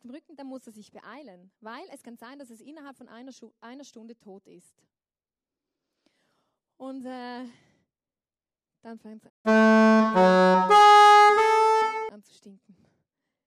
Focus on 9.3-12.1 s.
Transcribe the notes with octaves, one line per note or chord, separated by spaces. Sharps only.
A3
F#3
G#4
A4